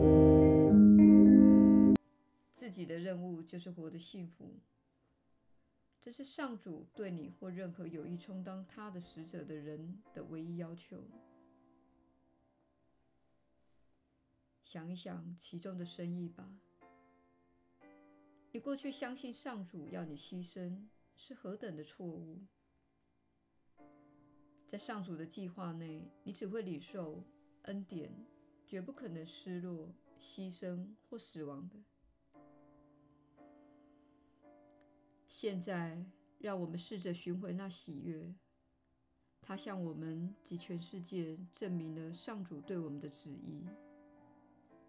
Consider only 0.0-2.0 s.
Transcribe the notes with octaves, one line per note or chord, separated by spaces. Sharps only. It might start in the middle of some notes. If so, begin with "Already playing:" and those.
Already playing: E2 C3 D#3
E3
D#4
G#3
C3 D#4
C3 C4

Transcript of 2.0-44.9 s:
自己的任务就是活得幸福。这是上主对你或任何有意充当他的使者的人的唯一要求。想一想其中的深意吧。你过去相信上主要你牺牲是何等的错误。在上主的计划内，你只会领受恩典，绝不可能失落、牺牲或死亡的。现在，让我们试着寻回那喜悦，它向我们及全世界证明了上主对我们的旨意。